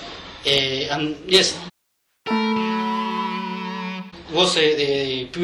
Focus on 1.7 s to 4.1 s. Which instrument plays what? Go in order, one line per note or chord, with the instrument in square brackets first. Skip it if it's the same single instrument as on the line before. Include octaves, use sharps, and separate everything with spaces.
[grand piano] A3 A4 [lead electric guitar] A#4 [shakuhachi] B5
[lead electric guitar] F#3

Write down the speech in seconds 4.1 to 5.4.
it was a, a